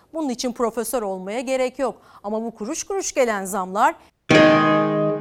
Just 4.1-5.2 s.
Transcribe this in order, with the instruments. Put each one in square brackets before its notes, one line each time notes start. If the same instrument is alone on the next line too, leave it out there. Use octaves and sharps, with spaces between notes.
[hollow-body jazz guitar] D#3 G#3